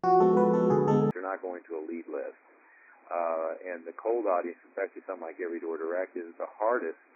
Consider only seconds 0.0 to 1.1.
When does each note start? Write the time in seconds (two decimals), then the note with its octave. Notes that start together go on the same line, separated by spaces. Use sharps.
0.03 F3 F#4
0.20 G#3 B3 A4
0.37 F3 B4
0.53 G#3 B3 A4
0.70 D3 G#4
0.88 G#3 B3 A4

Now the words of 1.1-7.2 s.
They're not going to a lead list. Uh, and the cold audience, especially something like Every Door Direct, is the hardest